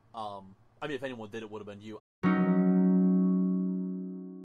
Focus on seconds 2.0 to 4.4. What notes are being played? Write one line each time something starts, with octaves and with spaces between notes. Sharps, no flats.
F#3 C#4 D#4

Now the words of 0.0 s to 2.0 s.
Um, I mean, if anyone did, it would have been you.